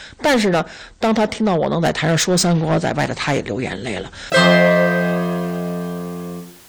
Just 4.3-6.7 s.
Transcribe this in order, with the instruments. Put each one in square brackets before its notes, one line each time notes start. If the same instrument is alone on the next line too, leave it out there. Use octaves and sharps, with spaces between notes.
[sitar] F2 C5 E5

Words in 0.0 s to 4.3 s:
但是呢，当他听到我能在台上说三国，在外头他也流眼泪了。